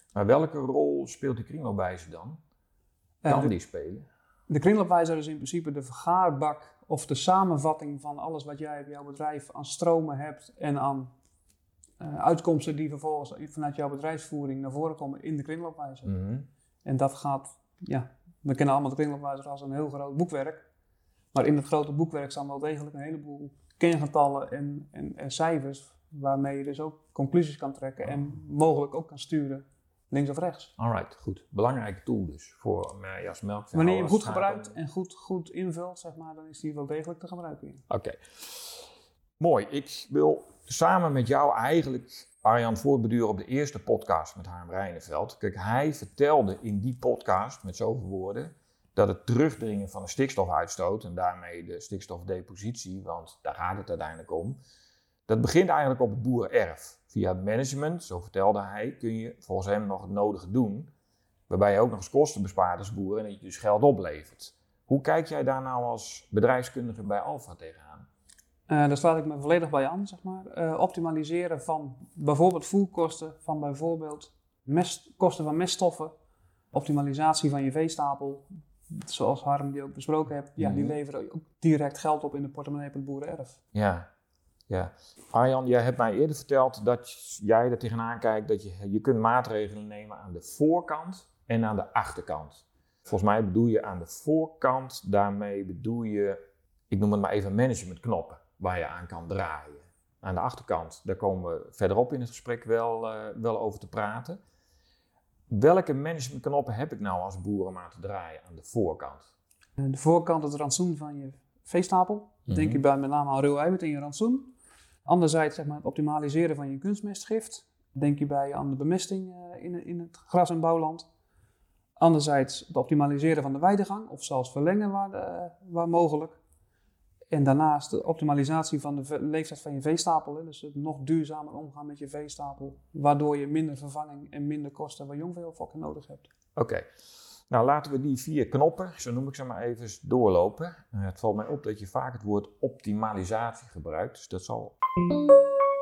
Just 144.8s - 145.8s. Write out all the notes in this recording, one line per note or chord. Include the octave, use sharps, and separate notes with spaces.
C6
F3
D4
C#5
C#6